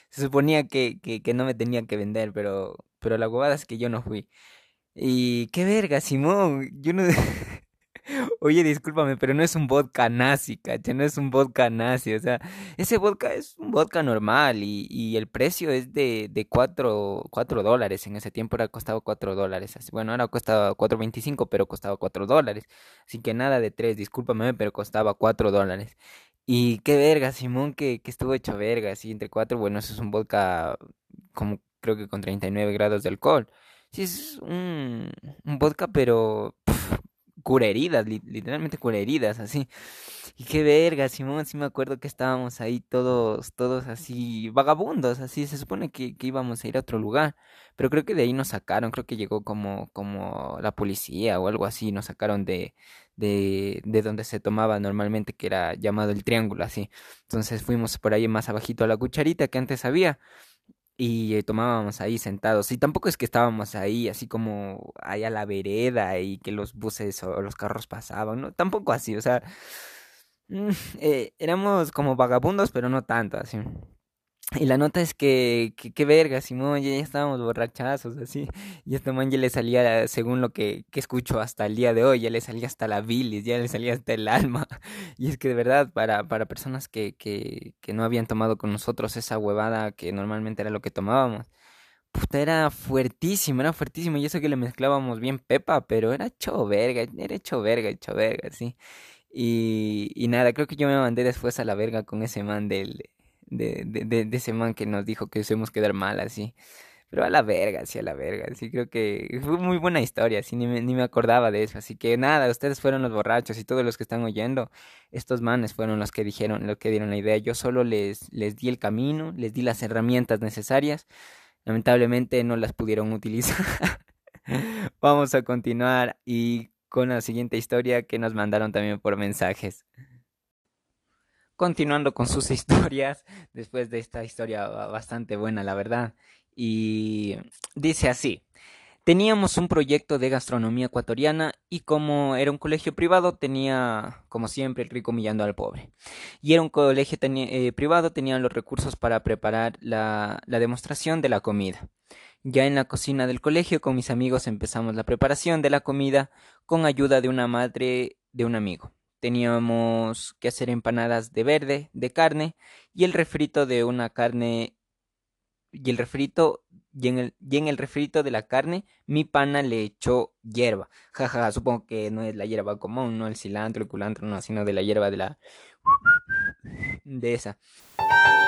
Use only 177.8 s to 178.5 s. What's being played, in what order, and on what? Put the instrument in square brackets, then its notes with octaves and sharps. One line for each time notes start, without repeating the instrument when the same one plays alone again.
[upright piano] A5
[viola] G5 [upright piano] A#5
[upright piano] A5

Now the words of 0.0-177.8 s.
Se suponía que, que, que no me tenían que vender, pero, pero la huevada es que yo no fui. Y qué verga, Simón. Yo no. Oye, discúlpame, pero no es un vodka nazi, cacha, no es un vodka nazi, o sea, ese vodka es un vodka normal y, y el precio es de, de 4, dólares, en ese tiempo era costado 4 dólares, bueno, ahora cuesta 4.25, pero costaba 4 dólares, así que nada de 3, discúlpame, pero costaba 4 dólares. Y qué verga, Simón, que, que estuvo hecho verga, así, entre 4, bueno, eso es un vodka como creo que con 39 grados de alcohol. Sí, es un vodka, pero cura heridas, literalmente cura heridas, así. Y qué verga, Simón, sí me acuerdo que estábamos ahí todos, todos así, vagabundos, así, se supone que, que, íbamos a ir a otro lugar, pero creo que de ahí nos sacaron, creo que llegó como, como la policía o algo así, nos sacaron de, de, de donde se tomaba normalmente, que era llamado el triángulo, así. Entonces fuimos por ahí más abajito a la cucharita que antes había y eh, tomábamos ahí sentados. Y tampoco es que estábamos ahí así como ahí a la vereda y que los buses o los carros pasaban, ¿no? Tampoco así, o sea, mm, eh, éramos como vagabundos, pero no tanto así. Y la nota es que, que, verga, Simón, ya, estábamos borrachazos, así. Y este man ya le salía, según lo que, que escucho hasta el día de hoy, ya le salía hasta la bilis, ya le salía hasta el alma. Y es que de verdad, para, para personas que, que, que no habían tomado con nosotros esa huevada que normalmente era lo que tomábamos, puta, era fuertísimo, era fuertísimo. Y eso que le mezclábamos bien pepa, pero era hecho verga, era hecho verga, hecho verga, sí. Y, y nada, creo que yo me mandé después a la verga con ese man del de, de, de, ese man que nos dijo que usemos quedar mal así. Pero a la verga, sí, a la verga. Sí, creo que fue muy buena historia, sí, ni me, ni me acordaba de eso. Así que nada, ustedes fueron los borrachos y todos los que están oyendo, estos manes fueron los que dijeron, los que dieron la idea. Yo solo les, les di el camino, les di las herramientas necesarias. Lamentablemente no las pudieron utilizar. Vamos a continuar y con la siguiente historia que nos mandaron también por mensajes continuando con sus historias, después de esta historia bastante buena, la verdad. Y dice así, Teníamos un proyecto de gastronomía ecuatoriana y como era un colegio privado tenía, como siempre, el rico humillando al pobre. Y era un colegio eh, privado, tenían los recursos para preparar la, la demostración de la comida. Ya en la cocina del colegio con mis amigos empezamos la preparación de la comida con ayuda de una madre de un amigo. Teníamos que hacer empanadas de verde, de carne y el refrito de una carne y el refrito y en el, y en el refrito de la carne mi pana le echó hierba. Jaja, supongo que no es la hierba común, no el cilantro, el culantro, no, sino de la hierba de la de esa.